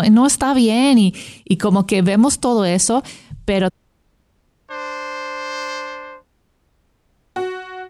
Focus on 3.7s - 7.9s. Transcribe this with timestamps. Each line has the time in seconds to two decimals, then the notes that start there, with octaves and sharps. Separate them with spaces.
4.71 D4 C5
7.36 F#4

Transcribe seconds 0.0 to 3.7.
no está bien, y, y, como que vemos todo eso, pero